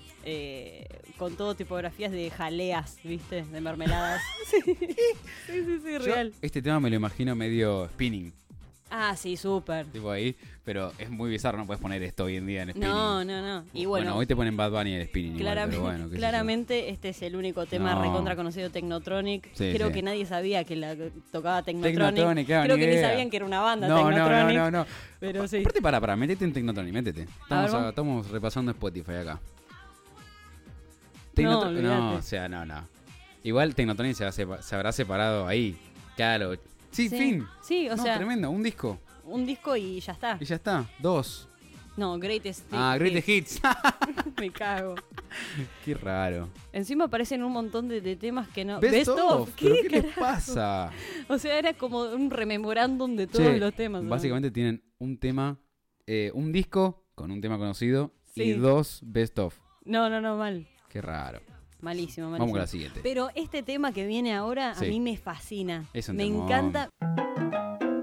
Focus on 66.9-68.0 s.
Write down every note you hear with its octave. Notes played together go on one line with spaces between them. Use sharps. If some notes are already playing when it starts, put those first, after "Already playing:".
E3
C4 D4 B4 G#5
D#3 A#3 E4
G#2 D#5 F5 G#5
B3 C4 E4 C5 C#5 F5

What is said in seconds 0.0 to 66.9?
Eh, con todo tipografías de jaleas, ¿viste? De mermeladas. sí, sí, sí, sí, Yo real. este tema me lo imagino medio spinning, Ah, sí, súper. tipo ahí, pero es muy bizarro, no puedes poner esto hoy en día en spinning. No, no, no. Y bueno, hoy te ponen Bad Bunny en spinning igual, claramente, pero bueno, este es el único tema No. recontra conocido Technotronic. Sí, Creo sí. que nadie sabía que la tocaba Technotronic. Technotronic, claro, Creo ni que ni sabían que era una banda No, no, no, Technotronic. no, no. Pero sí. Aparte, para, para, metete en Technotronic, métete. Estamos, ver, vamos. a- estamos repasando Spotify acá. No, no, o sea, no, no. Igual Technotronic se, se habrá separado ahí. Claro. Sí, Sí. fin. Sí, o No, sea, tremendo, un disco. un disco y ya está. Y ya está. Dos. No, Greatest Ah, Greatest Hits. Me cago. Qué raro. Encima aparecen un montón de, de temas que no. Best, of. ¿Qué, ¿Pero qué les pasa? O sea, era como un rememorándum de todos Che, los temas. ¿no? Básicamente tienen un tema, eh, un disco con un tema conocido y dos best of. No, no, no, mal. Qué raro. Malísimo, malísimo. Vamos con la siguiente. Pero este tema que viene ahora Sí. a mí me fascina. Es un me temón. encanta.